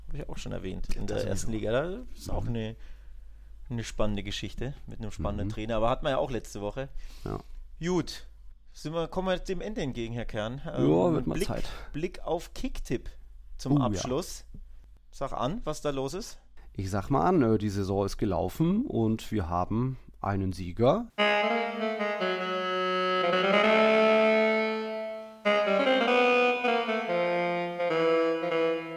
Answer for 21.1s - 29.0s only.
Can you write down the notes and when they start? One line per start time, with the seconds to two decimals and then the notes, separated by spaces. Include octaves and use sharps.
21.19 G#3
21.43 A3
21.49 A#3
21.80 A3
21.99 G#3
22.20 F#3
22.40 F#3
23.23 F3
23.32 F#3
23.43 G3
23.53 G#3
23.63 A3
25.46 G#3
25.67 G3
25.79 C#4
25.86 C4
26.00 A#3
26.07 B3
26.64 B3
26.68 A#3
26.88 A3
27.09 F3
27.79 F3
27.90 E3
28.42 F3
28.51 E3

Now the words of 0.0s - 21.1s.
Habe ich auch schon erwähnt in der ersten Liga. Da ist auch eine, eine spannende Geschichte mit einem spannenden mhm. Trainer. Aber hat man ja auch letzte Woche. Ja. Gut. Sind wir, kommen wir dem Ende entgegen, Herr Kern. Ähm, ja, wird mal Blick, Zeit. Blick auf Kicktipp zum uh, Abschluss. Ja. Sag an, was da los ist. Ich sag mal an, äh, die Saison ist gelaufen und wir haben einen Sieger.